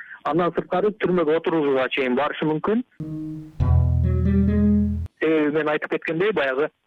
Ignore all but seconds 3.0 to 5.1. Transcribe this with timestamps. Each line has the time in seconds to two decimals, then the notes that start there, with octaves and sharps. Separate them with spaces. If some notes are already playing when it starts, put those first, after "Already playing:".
Already playing: D#3
3.60 E2 B2
4.03 F#3
4.25 G3
4.48 G#3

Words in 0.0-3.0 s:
Андан сырткары түрмөгө отургузууга чейин барышы мүмкүн.